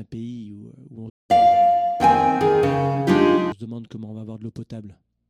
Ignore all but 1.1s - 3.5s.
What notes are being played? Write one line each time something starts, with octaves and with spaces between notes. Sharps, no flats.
D5 F5
D#3 C4 G5 G#5
D#3 G#4
C#3
G#3 D4 D#4 F4 G4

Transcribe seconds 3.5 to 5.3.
se demande comment on va avoir de l'eau potable.